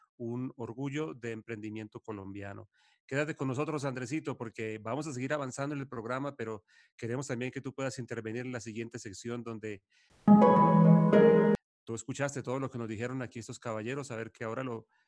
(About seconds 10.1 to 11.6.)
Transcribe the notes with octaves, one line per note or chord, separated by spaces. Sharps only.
G#3
B4 C#5
E3
G#3
G#3 G#4 A#4